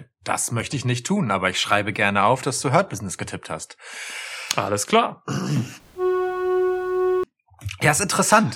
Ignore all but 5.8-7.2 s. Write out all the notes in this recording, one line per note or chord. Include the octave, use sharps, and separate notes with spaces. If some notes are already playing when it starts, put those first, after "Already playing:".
F#4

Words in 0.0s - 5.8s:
Das möchte ich nicht tun, aber ich schreibe gerne auf, dass du Hurt Business getippt hast. Alles klar.